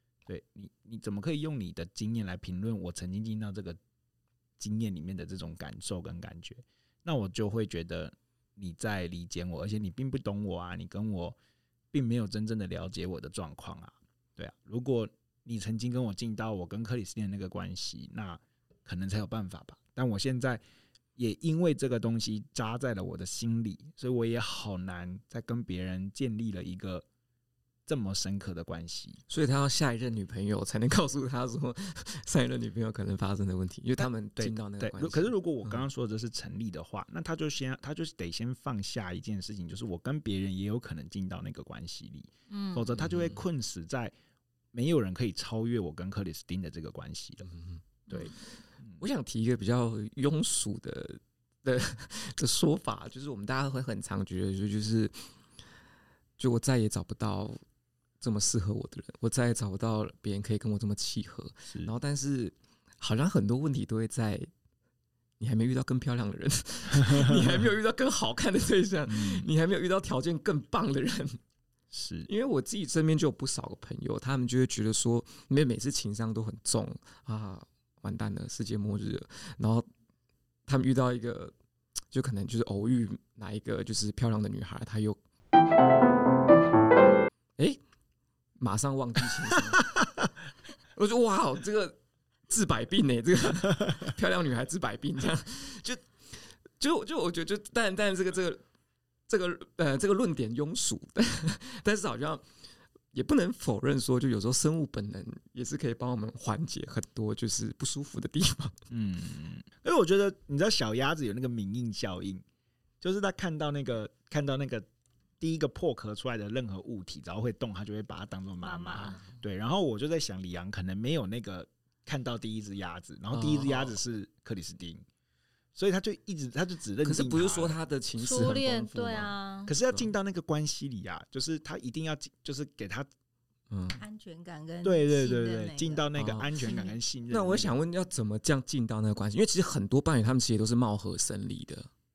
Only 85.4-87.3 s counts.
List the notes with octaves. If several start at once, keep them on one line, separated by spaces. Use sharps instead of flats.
E3 G5
E5
C3 F#5
E5
B3
C3
E3 D5
A2
B4
G3 C5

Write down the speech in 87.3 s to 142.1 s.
哎。欸马上忘记我说哇，这个治百病呢，这个漂亮女孩治百病，这样就就就我觉得就但但这个这个这个呃这个论点庸俗，但但是好像也不能否认说，就有时候生物本能也是可以帮我们缓解很多就是不舒服的地方。嗯，因为我觉得你知道小鸭子有那个明印效应，就是他看到那个看到那个。第一个破壳出来的任何物体，只要会动，他就会把它当做妈妈。对，然后我就在想，李昂可能没有那个看到第一只鸭子，然后第一只鸭子是克里斯汀，所以他就一直他就只认定。可是不是说他的情史很丰富？对啊。可是要进到那个关系里啊，就是他一定要就是给他嗯安全感跟对对对对，进到那个安全感跟信任。那我想问，要怎么这样进到那个关系？因为其实很多伴侣他们其实都是貌合神离的。